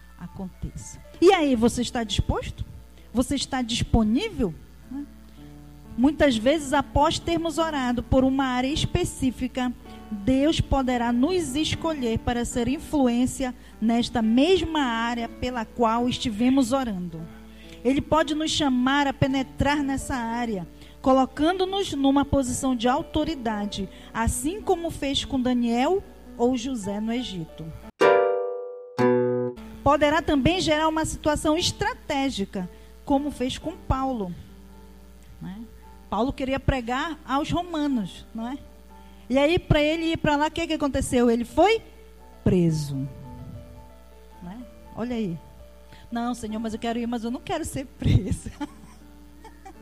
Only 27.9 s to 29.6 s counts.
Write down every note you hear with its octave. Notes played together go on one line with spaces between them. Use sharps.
G4 A#4 B4 D5 F5
B2 B3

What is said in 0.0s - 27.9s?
aconteça. E aí, você está disposto? Você está disponível? Muitas vezes, após termos orado por uma área específica, Deus poderá nos escolher para ser influência nesta mesma área pela qual estivemos orando. Ele pode nos chamar a penetrar nessa área, colocando-nos numa posição de autoridade, assim como fez com Daniel ou José no Egito.